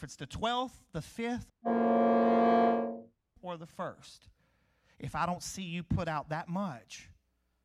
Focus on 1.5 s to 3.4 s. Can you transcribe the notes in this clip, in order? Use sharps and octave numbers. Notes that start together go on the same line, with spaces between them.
F#2 A2 F3 A#3